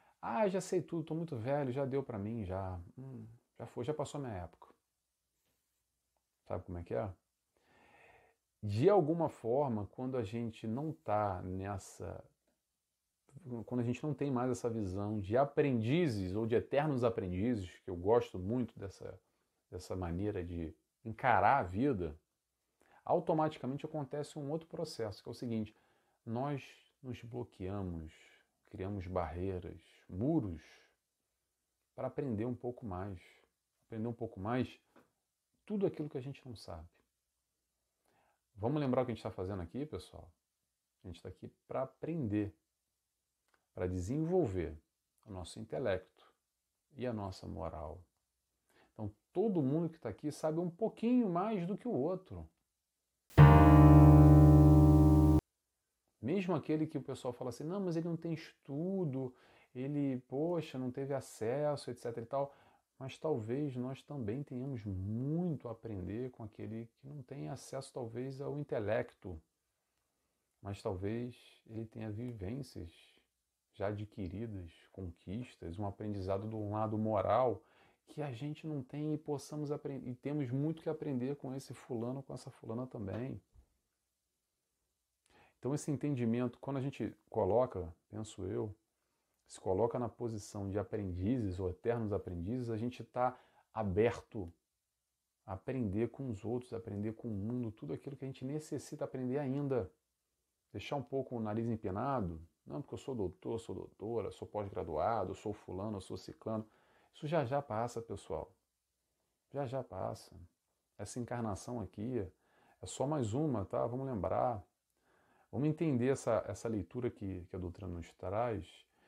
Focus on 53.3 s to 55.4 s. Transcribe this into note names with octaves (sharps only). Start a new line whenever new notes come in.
D#2 D3 D#3 G#3